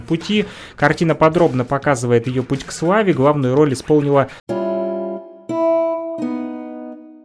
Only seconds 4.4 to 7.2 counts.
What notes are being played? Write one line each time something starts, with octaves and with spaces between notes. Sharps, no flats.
G3 C#4 E4 F4
E4
B3 D#4